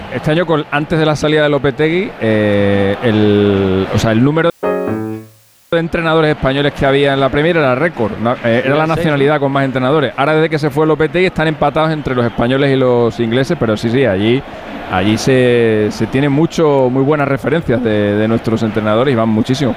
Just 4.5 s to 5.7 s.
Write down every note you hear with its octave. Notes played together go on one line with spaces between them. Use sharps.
F#3 C#4 G#4 D#5
A2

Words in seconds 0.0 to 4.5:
este año con- antes de la salida de Lopetegui, eh, el, o sea, el número